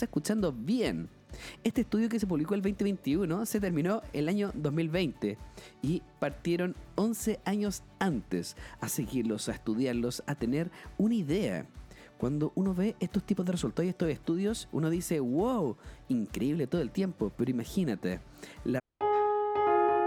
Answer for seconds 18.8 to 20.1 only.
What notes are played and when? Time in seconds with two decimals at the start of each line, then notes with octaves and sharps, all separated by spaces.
19.01 G#4
19.55 G#4
19.67 F4
19.88 F4